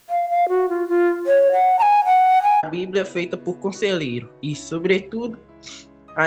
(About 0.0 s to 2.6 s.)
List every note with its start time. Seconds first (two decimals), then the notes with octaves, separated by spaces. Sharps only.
0.10 F5
0.30 F5
0.49 F#4
0.69 F4
0.89 F4
1.27 C#5
1.52 F#5
1.79 A#5
1.82 G#5
2.05 F#5
2.43 G#5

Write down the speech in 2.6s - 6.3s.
Bíblia feita por conselheiro e, sobretudo, a